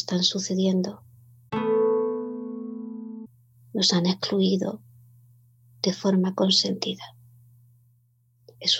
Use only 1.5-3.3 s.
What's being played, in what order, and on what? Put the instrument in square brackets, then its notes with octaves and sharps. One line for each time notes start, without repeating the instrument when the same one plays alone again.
[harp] A3 B3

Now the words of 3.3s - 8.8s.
Nos han excluido de forma consentida. Es